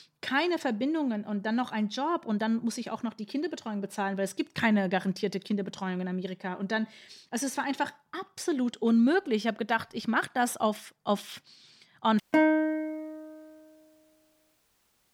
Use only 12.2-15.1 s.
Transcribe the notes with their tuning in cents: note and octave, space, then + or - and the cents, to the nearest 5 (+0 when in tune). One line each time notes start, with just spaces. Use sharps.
D#4 +0